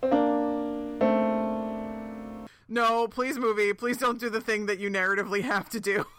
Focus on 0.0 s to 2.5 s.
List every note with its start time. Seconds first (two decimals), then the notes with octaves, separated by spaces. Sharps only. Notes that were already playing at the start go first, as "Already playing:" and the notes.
0.03 C4
0.11 A#3 D4
1.01 A3 C4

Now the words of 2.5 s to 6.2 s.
No, please, movie. Please don't do the thing that you narratively have to do.